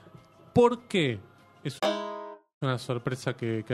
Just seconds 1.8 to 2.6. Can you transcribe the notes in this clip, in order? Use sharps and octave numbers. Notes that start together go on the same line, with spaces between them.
G#3 D#4 E4